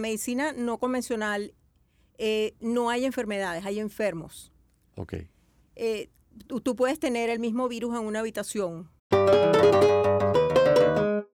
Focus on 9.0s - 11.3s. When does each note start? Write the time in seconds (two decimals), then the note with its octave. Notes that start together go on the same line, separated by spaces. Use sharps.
9.12 G2 G4
9.27 G3
9.33 G#4
9.43 E3
9.54 A4
9.59 G2 G#4
9.72 G2 G4
9.82 G#4
9.88 G2
10.04 G2
10.20 G2
10.34 D#2 B4
10.50 D#2
10.56 C5
10.66 D3
10.76 D#2 B4
10.96 G#3